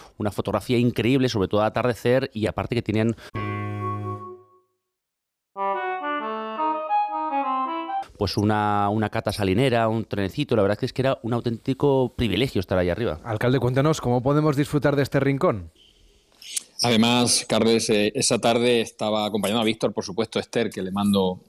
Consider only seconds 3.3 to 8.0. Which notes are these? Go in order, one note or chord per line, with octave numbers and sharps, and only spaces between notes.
G#2 F#4 C#6
G3
F#4
D4
A3
D#4
D#5
G#5
D#4
C#4
C4
E4
G5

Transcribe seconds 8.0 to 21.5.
pues una, una cata salinera, un trenecito. La verdad es que era un auténtico privilegio estar ahí arriba. Alcalde, cuéntanos, ¿cómo podemos disfrutar de este rincón? Además, Carles, eh, esa tarde estaba acompañado a Víctor, por supuesto, Esther, que le mando